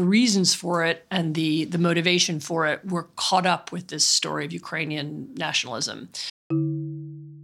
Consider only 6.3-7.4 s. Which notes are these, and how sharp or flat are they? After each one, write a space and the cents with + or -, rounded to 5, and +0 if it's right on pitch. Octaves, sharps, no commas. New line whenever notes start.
D3 +5 E4 -30